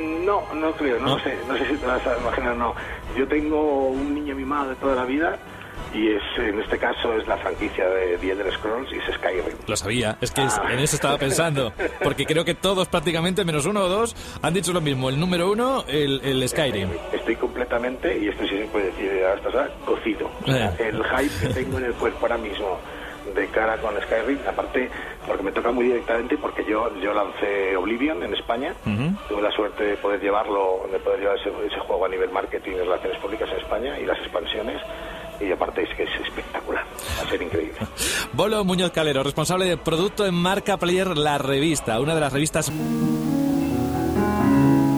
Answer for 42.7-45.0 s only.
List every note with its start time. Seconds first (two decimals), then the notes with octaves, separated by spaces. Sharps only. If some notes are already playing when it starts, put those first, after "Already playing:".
Already playing: D#3
42.79 A#3
43.01 D#3
43.25 C#4
43.48 E2
43.71 B2
43.93 E2
44.16 G#3
44.40 C#3
44.62 E3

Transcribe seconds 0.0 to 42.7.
No, no creo, no, ¿No? sé, no sé si te vas a imaginar, no. Yo tengo un niño mimado de toda la vida y es en este caso es la franquicia de The Elder Scrolls y es Skyrim. Lo sabía, es que es- en eso estaba pensando. Porque creo que todos prácticamente, menos uno o dos, han dicho lo mismo. El número uno, el, el Skyrim. Estoy completamente, y esto sí se puede decir a esta hora, cocido. Eh. el hype que tengo en el cuerpo ahora mismo de cara con Skyrim, aparte porque me toca muy directamente porque yo yo lancé Oblivion en España, tuve la suerte de poder llevarlo, de poder llevar ese, ese juego a nivel marketing y relaciones públicas en España y las expansiones y aparte es que es espectacular, va a ser increíble. Bolo Muñoz Calero, responsable de producto en Marca Player, la revista, una de las revistas